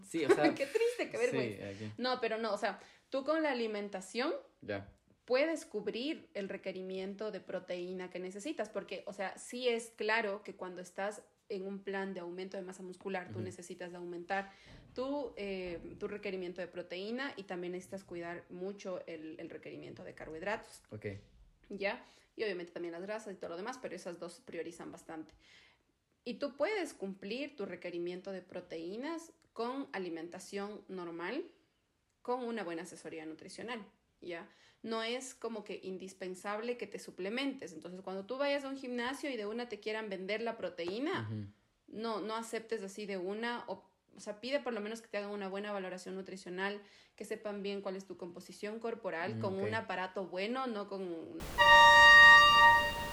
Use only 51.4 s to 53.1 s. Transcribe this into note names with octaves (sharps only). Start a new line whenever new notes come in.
D5 A#5